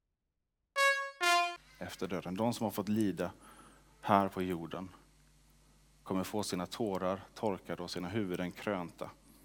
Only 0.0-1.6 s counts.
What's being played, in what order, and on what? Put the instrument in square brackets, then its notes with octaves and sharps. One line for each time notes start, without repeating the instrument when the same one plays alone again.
[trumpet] C#5
F4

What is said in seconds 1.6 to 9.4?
efter döden. De som har fått lida här på jorden kommer få sina tårar torkade och sina huvuden krönta